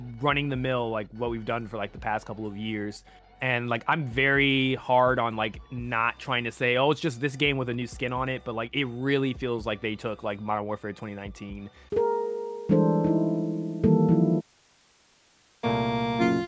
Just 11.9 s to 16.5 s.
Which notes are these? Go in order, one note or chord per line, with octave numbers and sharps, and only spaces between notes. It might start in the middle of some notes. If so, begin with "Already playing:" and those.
G#4 A#4
E3 G3 G#3 D4 A4 C5
D#4 E4
D#3 E3 G3 A#3 A4
F3 D#4 E4
C2 A#2 A3 A#3
F#1 F4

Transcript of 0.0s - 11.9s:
running the mill, like what we've done for like the past couple of years. And like, I'm very hard on like not trying to say, oh, it's just this game with a new skin on it. But like, it really feels like they took like Modern Warfare 2019